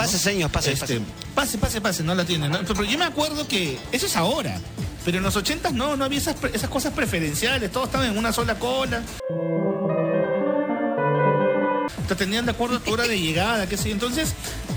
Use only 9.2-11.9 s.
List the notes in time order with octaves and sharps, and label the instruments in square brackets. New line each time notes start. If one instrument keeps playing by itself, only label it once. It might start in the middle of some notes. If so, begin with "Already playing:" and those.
Already playing: [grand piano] C5 C#5
[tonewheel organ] E3
G3
[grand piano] C#5
[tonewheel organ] E3 [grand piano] D#5
[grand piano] D5
C#5
[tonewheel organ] G3 [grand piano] C5
[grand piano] C5
C#5
[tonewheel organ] D4
[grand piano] D5
C#5
[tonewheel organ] A#3 [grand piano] D5
[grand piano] C#5
[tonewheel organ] D3 [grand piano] B4
[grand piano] C5
B4
[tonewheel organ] G3
[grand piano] C5
[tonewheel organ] D4
[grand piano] B4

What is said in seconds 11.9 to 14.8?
te atendían de acuerdo a tu hora de llegada, qué sé yo. Entonces,